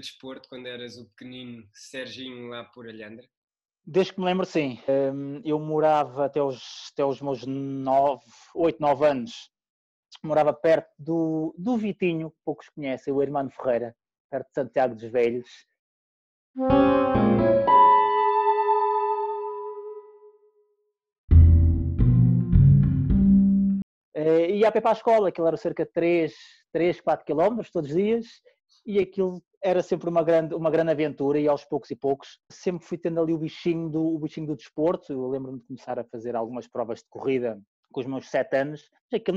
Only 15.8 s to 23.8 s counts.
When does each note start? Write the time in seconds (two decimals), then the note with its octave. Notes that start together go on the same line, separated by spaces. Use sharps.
16.56 C4
16.70 C#4 G4
17.15 A#2 G#3
17.39 E4 C#5
17.67 G#4 A5 B5
21.31 F1 E2
21.99 B2 F3
22.52 G2 C#3
22.83 F2
23.10 G3 C4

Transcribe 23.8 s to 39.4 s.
Eh, Ia a pé para a escola, aquilo era cerca de 3, 3 4 quilómetros todos os dias, e aquilo era sempre uma grande, uma grande aventura, e aos poucos e poucos sempre fui tendo ali o bichinho do, o bichinho do desporto. Eu lembro-me de começar a fazer algumas provas de corrida com os meus 7 anos. Aquilo